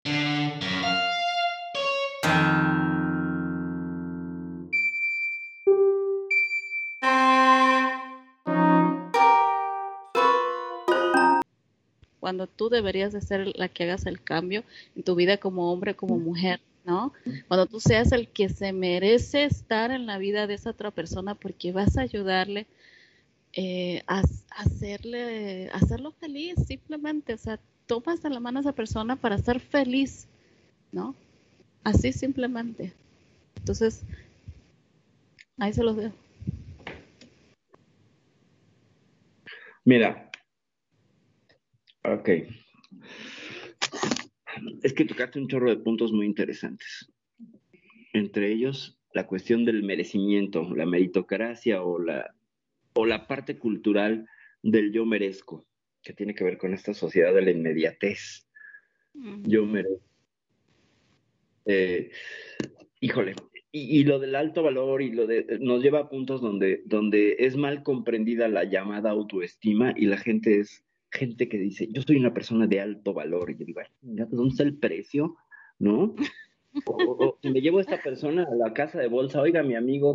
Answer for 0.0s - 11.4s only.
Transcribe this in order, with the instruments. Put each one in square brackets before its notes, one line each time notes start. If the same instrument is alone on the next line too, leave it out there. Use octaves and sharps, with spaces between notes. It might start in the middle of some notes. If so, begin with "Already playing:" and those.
[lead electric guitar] D3
F#2
F5
C#5
[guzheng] F2 D#3
[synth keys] D7
G4
D7
[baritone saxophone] C4 [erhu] C6
[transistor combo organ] F3 C#4 [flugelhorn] D#4
[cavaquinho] G4 A#4
[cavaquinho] F4 B4 C#6 [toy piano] A#4
[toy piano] F4 C5 [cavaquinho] D#5
[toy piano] C#4 A#5